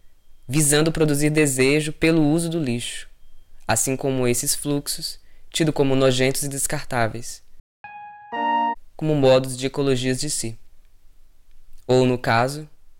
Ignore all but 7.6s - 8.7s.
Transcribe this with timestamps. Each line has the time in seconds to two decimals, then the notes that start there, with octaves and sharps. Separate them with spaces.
7.84 G#5
8.33 A#3 D4 A#5